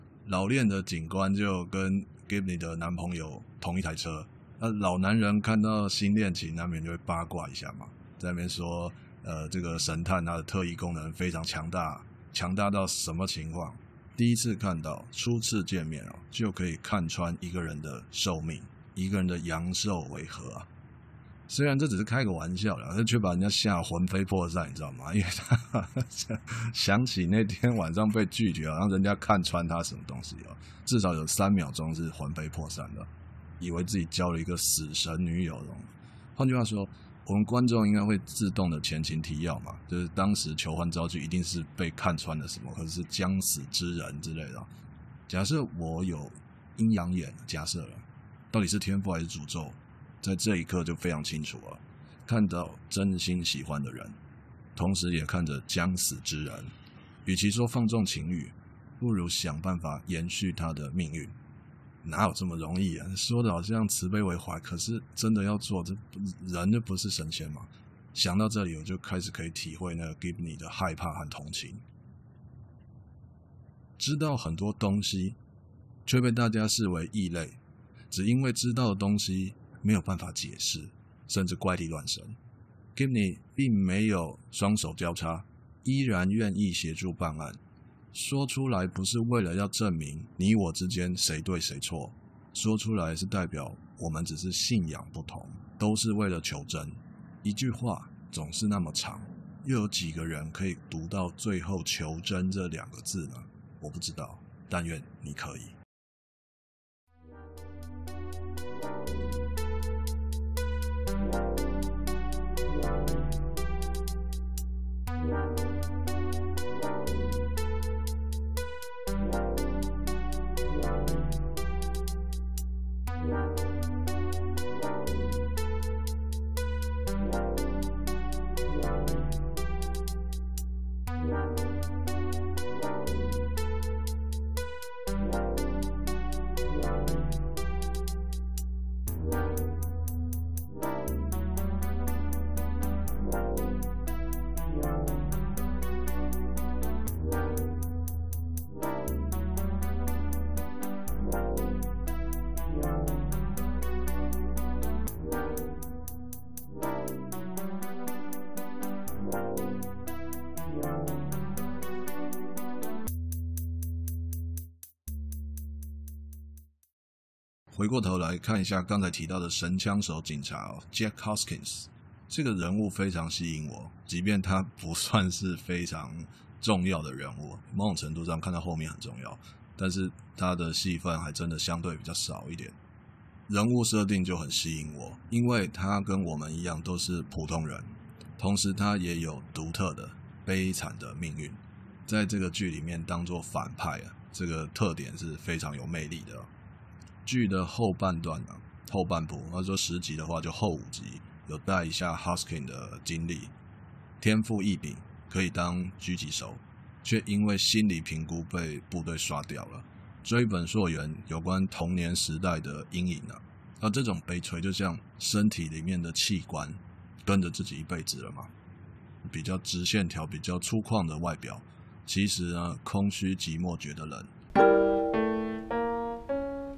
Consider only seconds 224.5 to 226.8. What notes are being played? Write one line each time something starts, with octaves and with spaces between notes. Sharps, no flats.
G3 E4 A#4 D5 G5
A3
A#3
C#4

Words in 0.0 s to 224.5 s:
老练的警官就跟 Gibney 的男朋友同一台车，那老男人看到新恋情，难免就会八卦一下嘛，在那边说，呃，这个神探他的特异功能非常强大，强大到什么情况？第一次看到，初次见面哦，就可以看穿一个人的寿命，一个人的阳寿为何啊？虽然这只是开个玩笑啦，但却把人家吓魂飞魄散，你知道吗？因为他想起那天晚上被拒绝，让人家看穿他什么东西哦，至少有三秒钟是魂飞魄散的，以为自己交了一个死神女友。换句话说，我们观众应该会自动的前情提要嘛，就是当时求欢遭拒，一定是被看穿了什么，或者是将死之人之类的。假设我有阴阳眼，假设了，到底是天赋还是诅咒？在这一刻就非常清楚了，看到真心喜欢的人，同时也看着将死之人。与其说放纵情欲，不如想办法延续他的命运。哪有这么容易啊？说的好像慈悲为怀，可是真的要做，这人就不是神仙嘛。想到这里，我就开始可以体会那个 Gibney 的害怕和同情。知道很多东西，却被大家视为异类，只因为知道的东西。没有办法解释，甚至怪力乱神。Gibney 并没有双手交叉，依然愿意协助办案。说出来不是为了要证明你我之间谁对谁错，说出来是代表我们只是信仰不同，都是为了求真。一句话总是那么长，又有几个人可以读到最后“求真”这两个字呢？我不知道，但愿你可以。回过头来看一下刚才提到的神枪手警察哦，Jack Hoskins 这个人物非常吸引我，即便他不算是非常重要的人物，某种程度上看到后面很重要，但是他的戏份还真的相对比较少一点。人物设定就很吸引我，因为他跟我们一样都是普通人，同时他也有独特的悲惨的命运，在这个剧里面当做反派啊，这个特点是非常有魅力的。剧的后半段啊，后半部，他说十集的话，就后五集有带一下 Hoskins 的经历，天赋异禀，可以当狙击手，却因为心理评估被部队刷掉了。追本溯源，有关童年时代的阴影啊，那这种悲催就像身体里面的器官跟着自己一辈子了嘛。比较直线条、比较粗犷的外表，其实呢，空虚、寂寞、觉得冷。